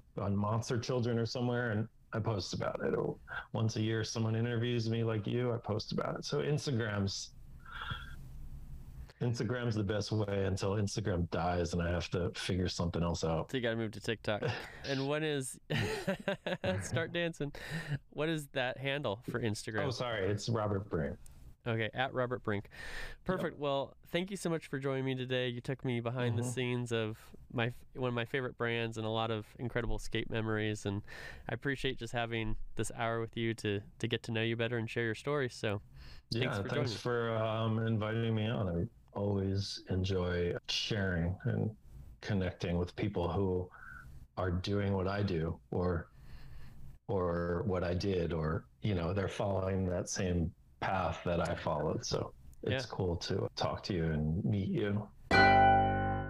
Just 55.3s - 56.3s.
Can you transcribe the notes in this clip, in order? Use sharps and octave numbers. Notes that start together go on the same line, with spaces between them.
G1 E5 G5 F6 F#6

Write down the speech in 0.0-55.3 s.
on Monster Children or somewhere, and I post about it. Or once a year, someone interviews me like you, I post about it. So Instagram's Instagram's the best way until Instagram dies, and I have to figure something else out. So you got to move to TikTok. and when is start dancing? What is that handle for Instagram? Oh, sorry, it's Robert Brink. Okay, at Robert Brink. Perfect. Well, thank you so much for joining me today. You took me behind the Mhm. scenes of my one of my favorite brands and a lot of incredible skate memories. And I appreciate just having this hour with you to to get to know you better and share your stories. So, Yeah, Thanks for thanks joining. for um, inviting me on. I always enjoy sharing and connecting with people who are doing what I do, or or what I did, or you know, they're following that same path that I followed. So it's Yeah. cool to talk to you and meet you